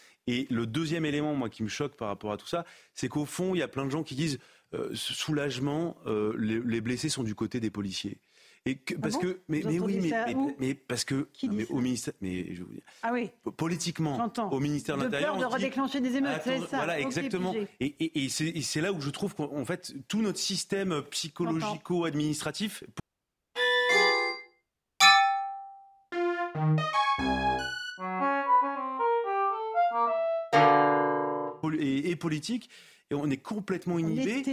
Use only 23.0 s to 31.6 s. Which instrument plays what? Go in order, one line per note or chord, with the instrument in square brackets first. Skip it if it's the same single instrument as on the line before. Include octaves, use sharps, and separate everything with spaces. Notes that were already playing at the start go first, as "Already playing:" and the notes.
[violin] B4 A6
[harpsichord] F4 G4 G#4 [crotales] C7
[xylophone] G5 D6 E6 A6 C#7 D#7
[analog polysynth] F4
D#3
D#5
G#5 C#6
C2 G#5
F#6
[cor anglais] F#3
C#4
B4
C#4
C4
A#4
G4
A4
F5
A#3
E5
[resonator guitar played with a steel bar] B2 D3 A#3